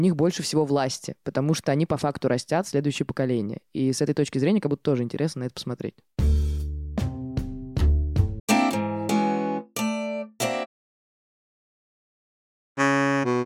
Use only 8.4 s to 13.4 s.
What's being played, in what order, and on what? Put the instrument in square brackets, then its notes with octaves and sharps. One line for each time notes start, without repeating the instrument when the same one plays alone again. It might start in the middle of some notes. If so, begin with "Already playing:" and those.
[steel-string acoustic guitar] A#3 C4 D4 E4 G4
G#2 E3
E3 G#3 B3 C#4 F#4
A3 D5
A#3 C4 D4 F#4 E5
[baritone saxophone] C#3
B2